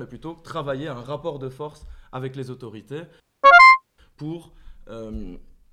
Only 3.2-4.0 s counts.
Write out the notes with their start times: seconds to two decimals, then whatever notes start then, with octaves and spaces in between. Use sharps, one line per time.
3.44 C#5
3.52 F5
3.59 C6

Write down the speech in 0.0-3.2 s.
mais plutôt travailler un rapport de force avec les autorités